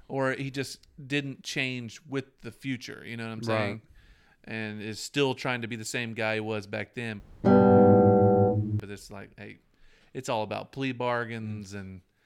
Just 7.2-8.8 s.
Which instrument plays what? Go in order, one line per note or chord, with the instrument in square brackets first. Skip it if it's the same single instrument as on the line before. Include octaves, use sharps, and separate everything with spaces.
[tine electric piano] G2 [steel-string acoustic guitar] B2 G3 B3
[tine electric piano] G#2
G#2
A2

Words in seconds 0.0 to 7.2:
or he just didn't change with the future. You know what I'm saying? Right. And is still trying to be the same guy he was back then.